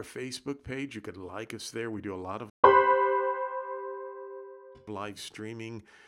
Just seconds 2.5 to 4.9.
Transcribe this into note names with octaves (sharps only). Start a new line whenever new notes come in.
G4 C5 B5 C6 F#6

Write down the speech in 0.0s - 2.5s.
Facebook page. You can like us there. We do a lot of